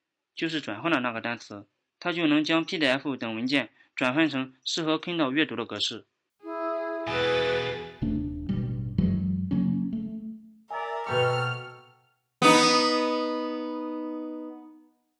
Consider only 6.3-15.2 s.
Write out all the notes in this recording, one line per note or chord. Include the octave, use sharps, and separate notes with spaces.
E4 G#4
E2 B2 G#4 B4 A6
D#1 C3 A3 D4
A1 G2 B2 G3
F#2 E3 F#3 G#3
C#3 F#3 A#3 C#4
A3
A#4 D5 E5 G#5 A#5
B2 B3 F#4 A4 G5 C#6 F6
B3 D#4